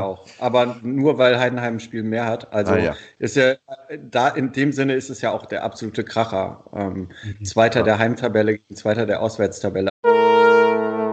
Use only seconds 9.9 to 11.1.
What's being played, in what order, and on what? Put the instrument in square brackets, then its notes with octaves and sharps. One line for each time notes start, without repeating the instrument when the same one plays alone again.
[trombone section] A2 A3 A#4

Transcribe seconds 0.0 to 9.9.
auch. Aber nur weil Heidenheim ein Spiel mehr hat. Also ah, ja. ist ja, da in dem Sinne ist es ja auch der absolute Kracher. Ähm, mhm. Zweiter ja. der Heimtabelle, Zweiter der Auswärtstabelle.